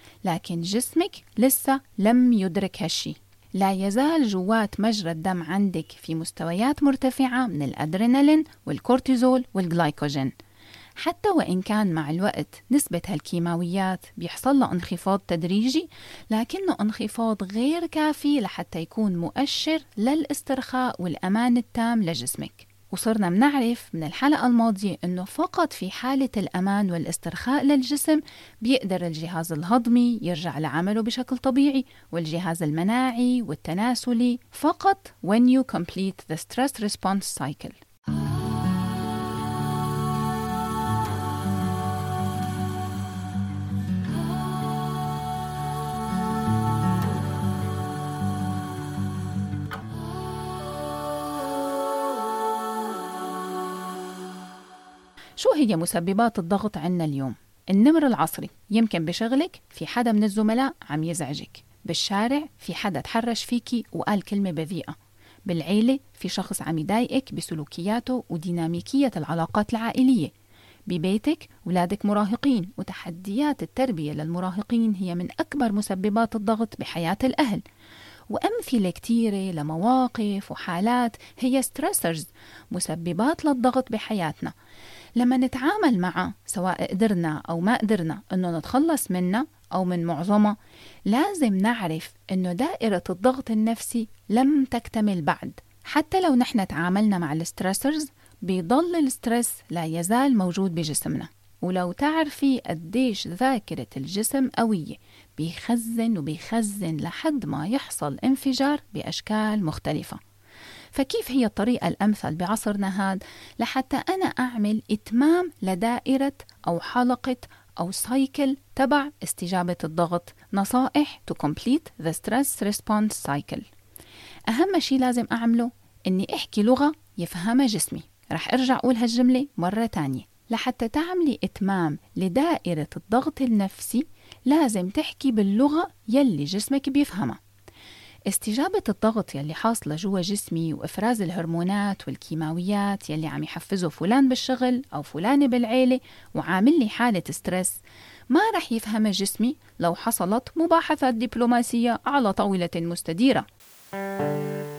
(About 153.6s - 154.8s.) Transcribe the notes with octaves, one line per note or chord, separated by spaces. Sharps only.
G3
D3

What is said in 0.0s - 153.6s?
لكن جسمك لسه لم يدرك هالشي. لا يزال جوات مجرى الدم عندك في مستويات مرتفعة من الأدرينالين والكورتيزول والجلايكوجين. حتى وإن كان مع الوقت نسبة هالكيماويات بيحصل لها انخفاض تدريجي لكنه انخفاض غير كافي لحتى يكون مؤشر للاسترخاء والأمان التام لجسمك. وصرنا بنعرف من الحلقة الماضية أنه فقط في حالة الأمان والاسترخاء للجسم بيقدر الجهاز الهضمي يرجع لعمله بشكل طبيعي والجهاز المناعي والتناسلي فقط when you complete the stress response cycle. هي مسببات الضغط عنا اليوم؟ النمر العصري يمكن بشغلك في حدا من الزملاء عم يزعجك. بالشارع في حدا تحرش فيكي وقال كلمة بذيئة. بالعيلة في شخص عم يضايقك بسلوكياته وديناميكية العلاقات العائلية. ببيتك ولادك مراهقين وتحديات التربية للمراهقين هي من أكبر مسببات الضغط بحياة الأهل. وأمثلة كتيرة لمواقف وحالات هي ستريسرز مسببات للضغط بحياتنا. لما نتعامل معها سواء قدرنا أو ما قدرنا أنه نتخلص منها أو من معظمها لازم نعرف أنه دائرة الضغط النفسي لم تكتمل بعد. حتى لو نحن تعاملنا مع ال stressors بيضل ال stress لا يزال موجود بجسمنا. ولو تعرفي قديش ذاكرة الجسم قوية بيخزن وبيخزن لحد ما يحصل انفجار بأشكال مختلفة. فكيف هي الطريقة الأمثل بعصرنا هذا لحتى أنا أعمل إتمام لدائرة أو حلقة أو سايكل تبع استجابة الضغط؟ نصائح to complete the stress response cycle. أهم شيء لازم أعمله إني أحكي لغة يفهمها جسمي. رح أرجع أقول هالجملة مرة تانية. لحتى تعملي إتمام لدائرة الضغط النفسي لازم تحكي باللغة يلي جسمك بيفهمها. استجابة الضغط يلي حاصلة جوا جسمي وإفراز الهرمونات والكيماويات يلي عم يحفزه فلان بالشغل أو فلانة بالعيلة وعامل لي حالة ستريس. ما رح يفهمها جسمي لو حصلت مباحثات دبلوماسية على طاولة مستديرة.